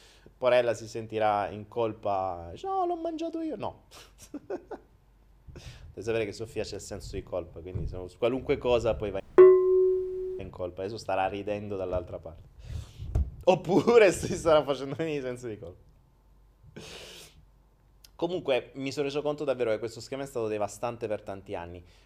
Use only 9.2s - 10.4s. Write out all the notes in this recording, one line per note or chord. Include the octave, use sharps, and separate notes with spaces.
F#4